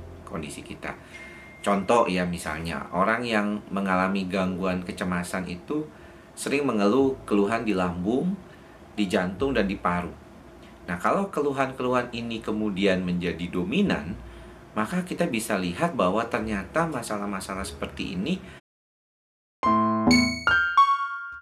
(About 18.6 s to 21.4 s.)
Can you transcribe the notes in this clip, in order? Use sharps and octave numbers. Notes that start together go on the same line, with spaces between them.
A2 C6
E2 C#7
F6 G6
C#6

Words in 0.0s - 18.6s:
kondisi kita. Contoh ya misalnya orang yang mengalami gangguan kecemasan itu sering mengeluh keluhan di lambung di jantung dan di paru. Nah kalau keluhan-keluhan ini kemudian menjadi dominan maka kita bisa lihat bahwa ternyata masalah-masalah seperti ini